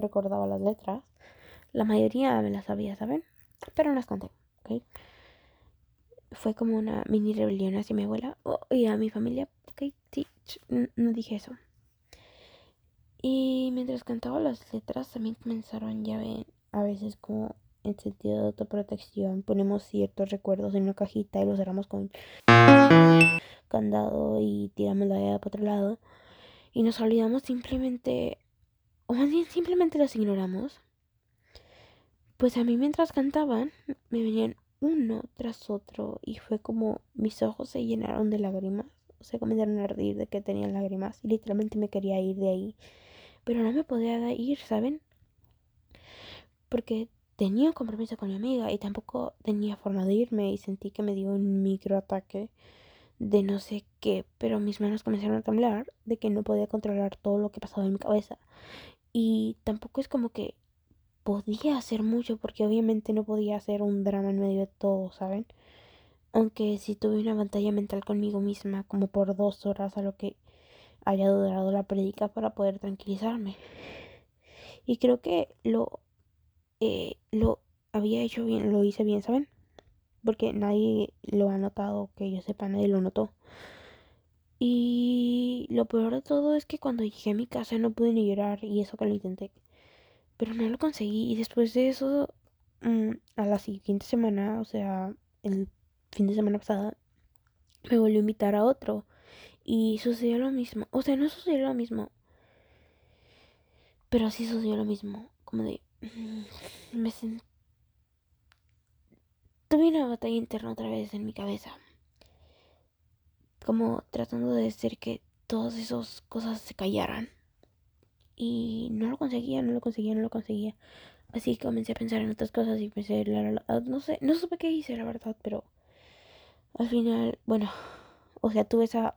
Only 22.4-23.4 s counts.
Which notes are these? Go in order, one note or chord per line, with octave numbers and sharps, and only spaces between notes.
A#2
C#4
E3
E7